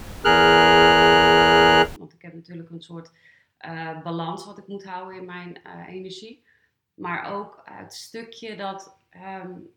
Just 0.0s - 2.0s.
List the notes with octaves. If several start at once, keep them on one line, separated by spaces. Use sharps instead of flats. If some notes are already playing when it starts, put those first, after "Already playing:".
E2 G#4 A#4 F6 F#6